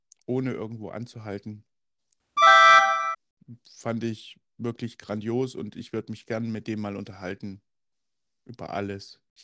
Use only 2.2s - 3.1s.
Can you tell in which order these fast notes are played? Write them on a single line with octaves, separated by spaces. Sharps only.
D6 E5 G5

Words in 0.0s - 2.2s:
ohne irgendwo anzuhalten.